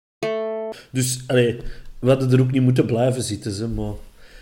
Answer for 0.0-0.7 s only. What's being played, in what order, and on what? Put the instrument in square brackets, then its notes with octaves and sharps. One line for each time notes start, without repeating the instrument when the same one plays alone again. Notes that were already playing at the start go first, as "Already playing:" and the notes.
[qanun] A3